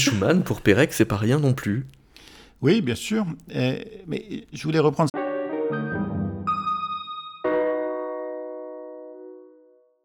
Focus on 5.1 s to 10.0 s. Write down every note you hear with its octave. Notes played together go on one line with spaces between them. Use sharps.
D4 F#4 G4 C#5
D#4 A#4
D3 A3 D#6 G6
E2 G#2 G3
E2 G2
D#6
D#4 F#4 B4 D#5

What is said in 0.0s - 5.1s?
Schumann, pour Pérec, c'est pas rien non plus. Oui, bien sûr. mais je voulais reprendre